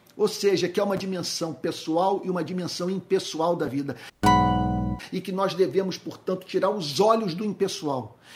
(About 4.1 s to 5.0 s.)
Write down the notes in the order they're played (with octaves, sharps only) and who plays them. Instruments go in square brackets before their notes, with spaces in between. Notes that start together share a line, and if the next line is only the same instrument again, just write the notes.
[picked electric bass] B1 G#2 [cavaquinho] F#5 B5